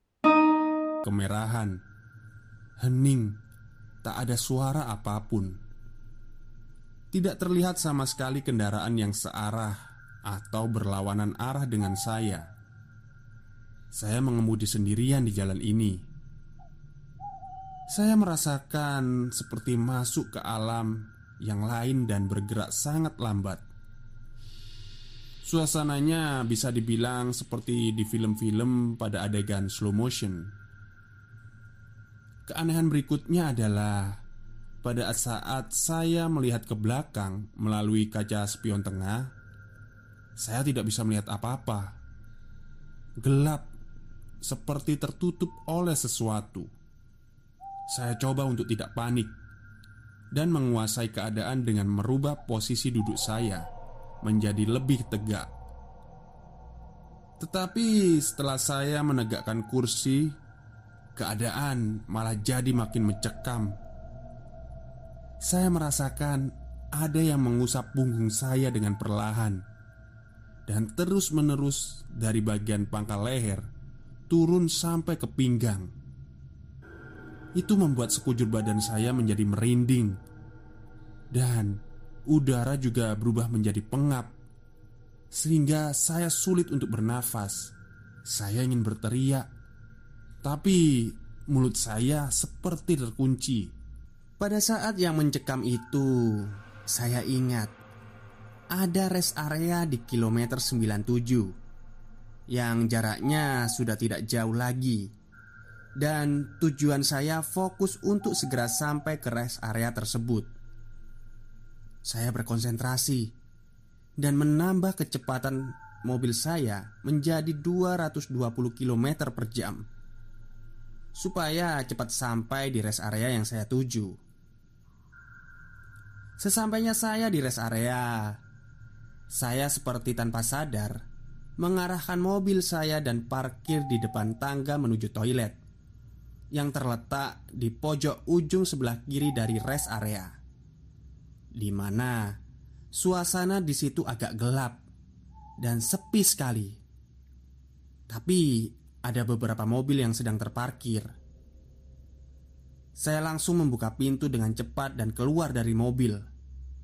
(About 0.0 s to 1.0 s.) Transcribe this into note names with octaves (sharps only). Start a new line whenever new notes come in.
D#4 D#6